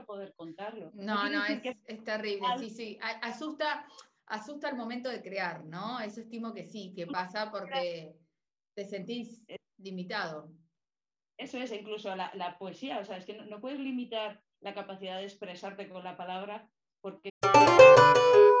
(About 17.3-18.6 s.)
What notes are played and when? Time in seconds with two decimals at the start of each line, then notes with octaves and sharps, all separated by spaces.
17.43 G3
17.54 D4
17.60 G3
17.67 F4
17.79 D3 C5
17.97 D3 B4
18.15 D3 B4
18.33 G#3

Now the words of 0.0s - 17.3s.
a poder contarlo? No, no, es, es, terrible. Sí, sí. Asusta, asusta el momento de crear, ¿no? Eso estimo que sí, que pasa porque te sentís limitado Eso es, incluso la, poesía, o sea, es que no, puedes limitar la capacidad de expresarte con la palabra, porque